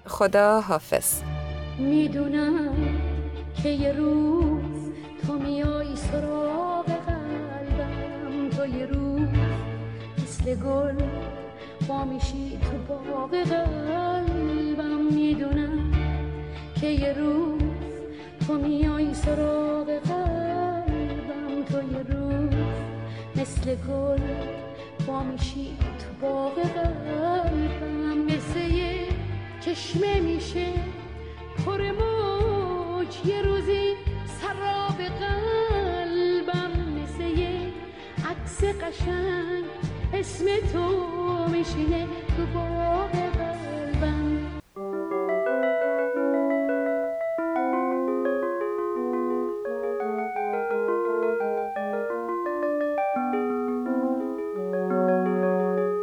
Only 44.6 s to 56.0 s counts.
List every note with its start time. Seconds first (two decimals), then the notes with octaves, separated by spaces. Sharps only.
44.76 G3 G4
44.93 E4
45.11 F#3 G4
45.29 E5
45.46 C4 B4
45.63 E5
45.80 C#4 B4
45.99 B4
46.16 C#4 E4
46.34 E5
46.50 E5
46.69 B4
46.86 E5
47.04 E5
47.21 E5
47.38 E4
47.56 C4 F#5
47.73 F4
47.91 F4
48.08 G#4
48.25 C#5
48.43 F4
48.61 G#4
48.79 F4
48.96 B3 G#4
49.13 F4
49.30 G#4
49.49 G#4
49.65 A#3 C#5
49.83 G#4
50.00 A3 F#5
50.19 F#5
50.35 G#3 G5
50.53 A#4
50.70 G#3 A#4
50.88 F4
51.05 A3 A#4
51.23 A#4
51.40 G#3 G5
51.58 G5
51.76 G#3 D5
51.93 A#4
52.10 A#3 F4
52.29 F4
52.46 D4 D5
52.63 D5
52.81 D5
52.98 G5
53.15 B3 D4
53.33 G#4
53.50 B3
53.68 B3
53.86 C4 E4
54.04 E4
54.20 G#4
54.38 G#4
54.55 F#3 G#4
54.73 C#5
54.90 B3
55.08 C#5
55.26 G#4
55.43 C#5
55.60 G#4
55.78 G#4